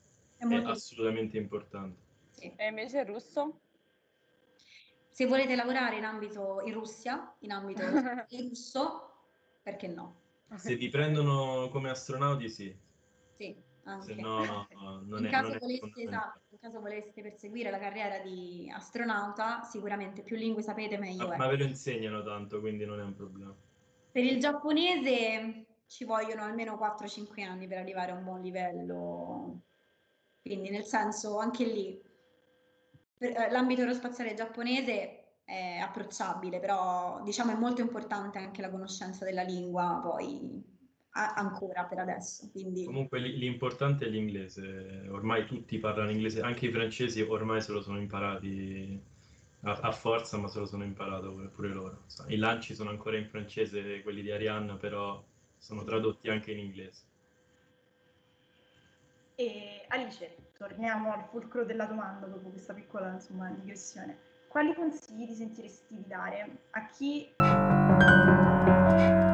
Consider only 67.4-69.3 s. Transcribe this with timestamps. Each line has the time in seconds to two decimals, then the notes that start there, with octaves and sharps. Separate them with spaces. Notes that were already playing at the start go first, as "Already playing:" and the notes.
Already playing: G1 E6
67.51 G1
67.70 G1
67.89 F#2
68.01 G6
68.08 G1 F#6
68.28 F#2
68.47 G1
68.67 F#2
68.86 E4
69.06 E4